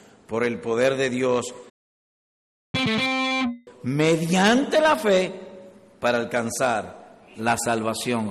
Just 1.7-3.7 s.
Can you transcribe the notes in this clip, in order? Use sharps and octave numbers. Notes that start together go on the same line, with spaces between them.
C4
A3
C4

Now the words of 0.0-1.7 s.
por el poder de Dios